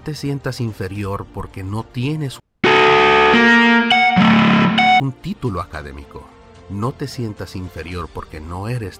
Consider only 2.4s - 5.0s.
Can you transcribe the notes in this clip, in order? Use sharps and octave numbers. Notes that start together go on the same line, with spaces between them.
F#4 A4
A#3
F#5
F#3 A3
F#5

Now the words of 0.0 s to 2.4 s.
te sientas inferior porque no tienes